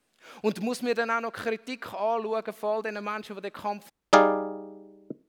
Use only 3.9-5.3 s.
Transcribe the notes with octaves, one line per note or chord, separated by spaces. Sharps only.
G3 D#4 G#4 D5 F5